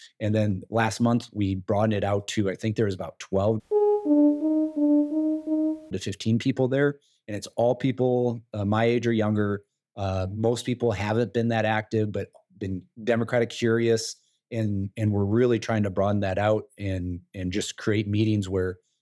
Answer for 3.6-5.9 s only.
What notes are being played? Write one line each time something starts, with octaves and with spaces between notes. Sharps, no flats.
G#4
D4
D#4
D4
D#4
D#4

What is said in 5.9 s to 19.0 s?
to 15 people there. And it's all people uh, my age or younger. Uh, most people haven't been that active, but been Democratic curious. And, and we're really trying to broaden that out and, and just create meetings where